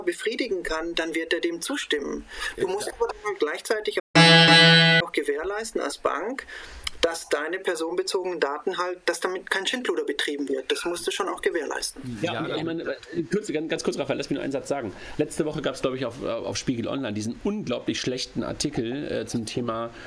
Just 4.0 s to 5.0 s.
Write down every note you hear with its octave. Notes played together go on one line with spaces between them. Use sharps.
E3
E3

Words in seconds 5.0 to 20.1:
auch gewährleisten als Bank, dass deine personenbezogenen Daten halt, dass damit kein Schindluder betrieben wird. Das musst du schon auch gewährleisten. Ja, ja ich meine, kurz, ganz, kurz, Raphael, lass mich nur einen Satz sagen. Letzte Woche gab es, glaube ich, auf, auf Spiegel Online diesen unglaublich schlechten Artikel äh, zum Thema,